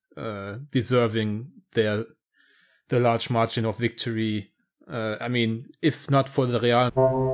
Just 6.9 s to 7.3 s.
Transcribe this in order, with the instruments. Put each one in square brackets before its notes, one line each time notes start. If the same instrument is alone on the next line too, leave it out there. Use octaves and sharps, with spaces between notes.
[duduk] C3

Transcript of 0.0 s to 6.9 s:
uh, deserving their the large margin of victory. Uh, I mean, if not for the Real